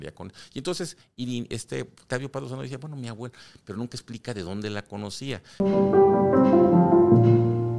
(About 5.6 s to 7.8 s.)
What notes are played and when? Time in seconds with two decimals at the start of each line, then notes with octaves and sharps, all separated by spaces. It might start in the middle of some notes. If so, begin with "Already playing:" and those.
Already playing: G3
5.73 G3
5.93 G4
6.13 G3
6.33 C4
6.52 F4
6.72 F3
6.92 F4
7.11 A#2